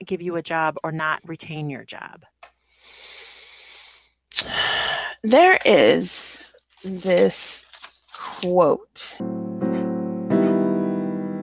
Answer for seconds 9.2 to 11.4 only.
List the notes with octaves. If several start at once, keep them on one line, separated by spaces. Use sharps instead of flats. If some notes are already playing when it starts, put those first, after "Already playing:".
Already playing: A2 F#3 C4
A2 F#3 C4
D#3 G3 B3 E4 G4